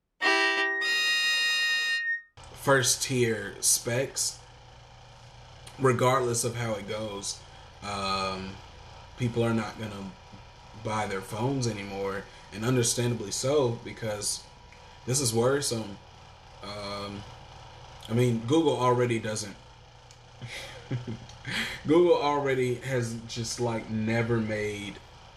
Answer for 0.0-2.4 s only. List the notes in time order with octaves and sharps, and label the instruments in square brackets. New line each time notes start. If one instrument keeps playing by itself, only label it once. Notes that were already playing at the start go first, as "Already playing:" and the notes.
[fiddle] E4 G4 [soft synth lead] A#6
[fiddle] D#6 F6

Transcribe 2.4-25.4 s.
first tier specs, regardless of how it goes, um, people are not going to buy their phones anymore, and understandably so because this is worrisome. Um, I mean, Google already doesn't. Google already has just like never made